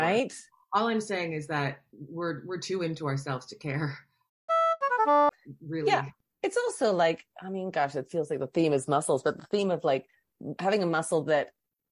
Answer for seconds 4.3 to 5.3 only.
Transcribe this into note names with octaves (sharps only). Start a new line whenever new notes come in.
E5
C#5
B4
A4
D4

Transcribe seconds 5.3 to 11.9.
Really. Yeah. It's also like, I mean, gosh, it feels like the theme is muscles, but the theme of like having a muscle that